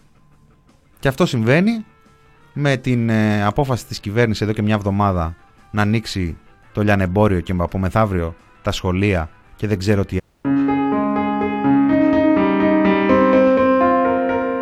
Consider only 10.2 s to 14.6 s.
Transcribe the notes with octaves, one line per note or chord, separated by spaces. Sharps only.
C#3
G#4
G#3
G#4
G#4
C#3
D#4
D#4
G3
D#4
G3
C4
C4
C4
F4
A#4
A#4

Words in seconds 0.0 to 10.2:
Και αυτό συμβαίνει με την ε, απόφαση της κυβέρνησης εδώ και μια εβδομάδα να ανοίξει το λιανεμπόριο και από μεθαύριο τα σχολεία και δεν ξέρω τι